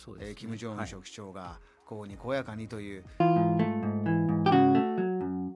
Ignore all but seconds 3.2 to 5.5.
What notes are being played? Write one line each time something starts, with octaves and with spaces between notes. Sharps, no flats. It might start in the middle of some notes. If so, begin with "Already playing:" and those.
Already playing: E3 F4
G#2
A3
G#2
E3
G#2
G4
C#3 F#4
A3
F#3
F#2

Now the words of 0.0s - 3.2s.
えー、キム・ジョンウン書記長がこうにこやかにという、